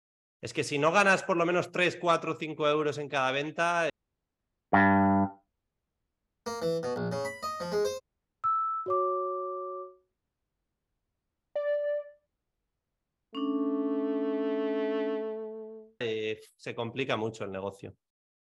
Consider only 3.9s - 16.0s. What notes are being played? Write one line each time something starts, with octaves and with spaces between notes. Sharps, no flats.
G2
A#3
E3
B2
A#1
C#3
B5
D#5
F3
G#3
C5
E6
F#4 C#5 D6
D5
A3 C#4 D4